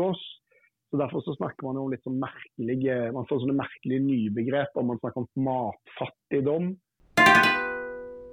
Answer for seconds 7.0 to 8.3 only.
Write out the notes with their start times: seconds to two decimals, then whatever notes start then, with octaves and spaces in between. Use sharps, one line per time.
7.17 F4
7.26 G4
7.35 B3
7.43 B4